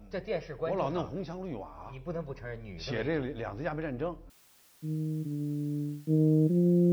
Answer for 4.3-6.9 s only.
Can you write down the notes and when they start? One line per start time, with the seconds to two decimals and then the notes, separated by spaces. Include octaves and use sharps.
4.83 D#3
5.25 D3
6.07 D#3
6.49 F3